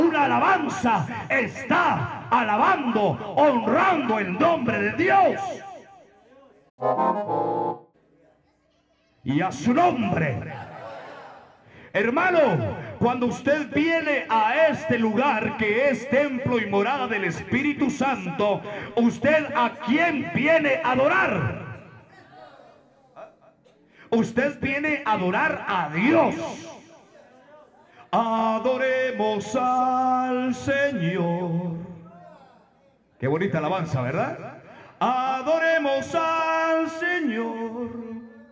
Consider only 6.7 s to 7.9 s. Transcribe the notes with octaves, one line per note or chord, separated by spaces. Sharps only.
C3 G#3 B3 C4
F#3 A3 C4 D#4 F4
G#3 G#4
A#2 D3 E3 F3